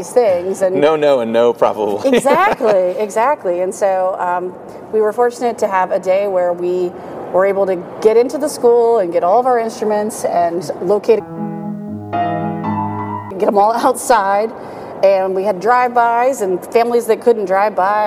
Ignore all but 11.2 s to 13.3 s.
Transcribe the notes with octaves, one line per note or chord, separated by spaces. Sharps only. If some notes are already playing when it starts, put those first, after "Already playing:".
Already playing: E3
G#3
G#3
G#2
E3 D#5 F5
G#3
G#2 A5 B5
G#3
B5
A#5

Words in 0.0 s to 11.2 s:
These things? And No, no, and no, probably. exactly, exactly. And so um, we were fortunate to have a day where we were able to get into the school and get all of our instruments and locate